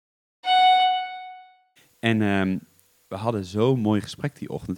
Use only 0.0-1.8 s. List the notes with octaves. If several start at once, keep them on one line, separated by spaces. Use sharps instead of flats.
F#5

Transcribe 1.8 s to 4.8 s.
En um, we hadden zo'n mooi gesprek die ochtend.